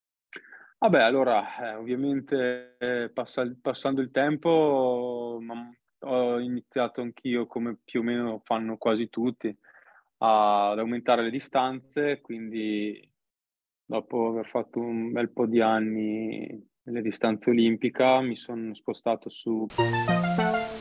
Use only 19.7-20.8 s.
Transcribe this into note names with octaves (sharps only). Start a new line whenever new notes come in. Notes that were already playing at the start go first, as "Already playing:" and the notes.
A#2 A#5
A5
F3 D#5
F5
A3 F#5
F5